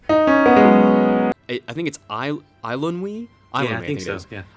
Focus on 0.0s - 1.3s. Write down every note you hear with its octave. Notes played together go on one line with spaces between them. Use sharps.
D#4
C#4
B3
G#3
F#3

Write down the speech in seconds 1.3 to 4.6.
I I think it's Il- Eilonwy? I Eilonwy, think so, yeah.